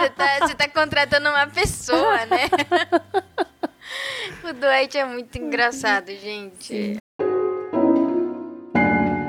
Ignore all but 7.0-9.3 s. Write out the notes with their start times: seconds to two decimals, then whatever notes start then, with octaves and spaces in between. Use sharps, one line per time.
7.19 F#4 G#4 C5
7.73 B3 C#4 D#4 E4
8.08 F4
8.74 F#1 D2 D4 G#5 F#6 C7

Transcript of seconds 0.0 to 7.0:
Você tá, você tá contratando uma pessoa, né? O Dwight é muito engraçado, gente.